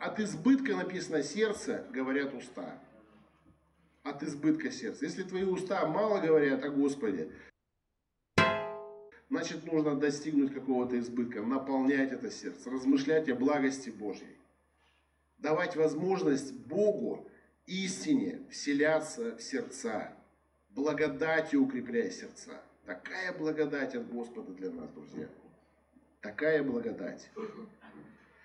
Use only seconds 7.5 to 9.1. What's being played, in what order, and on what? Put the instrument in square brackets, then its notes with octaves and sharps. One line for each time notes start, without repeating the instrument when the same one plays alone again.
[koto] G#4 A#4 C5 E5 G#5 A5